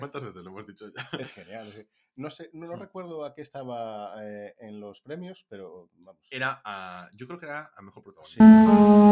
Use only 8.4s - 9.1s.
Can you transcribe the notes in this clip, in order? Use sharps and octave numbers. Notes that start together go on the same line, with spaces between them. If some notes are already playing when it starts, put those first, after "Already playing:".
Already playing: A3
G#3